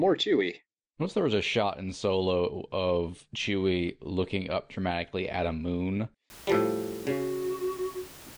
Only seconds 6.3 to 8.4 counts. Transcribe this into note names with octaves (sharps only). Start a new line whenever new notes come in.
A2 F3 G3
C#3 F#4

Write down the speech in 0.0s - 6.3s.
More Chewie. Once there was a shot in Solo of Chewie looking up dramatically at a moon,